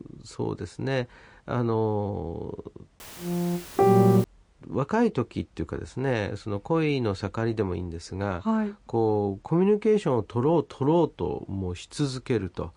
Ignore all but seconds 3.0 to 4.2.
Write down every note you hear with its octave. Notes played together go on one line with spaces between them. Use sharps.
F3
A#2 F#3 G3 G4